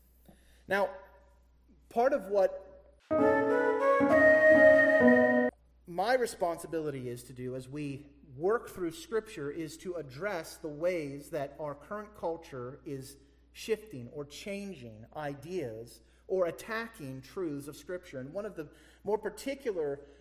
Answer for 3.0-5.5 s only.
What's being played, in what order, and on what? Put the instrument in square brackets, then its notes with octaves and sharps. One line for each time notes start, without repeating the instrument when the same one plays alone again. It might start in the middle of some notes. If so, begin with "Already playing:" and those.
[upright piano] D#4
[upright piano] C#4 [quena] A4
[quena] B4
C#5
[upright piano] C#4
[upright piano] D#4 [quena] D#5 F5
[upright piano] D#4
C#4
B3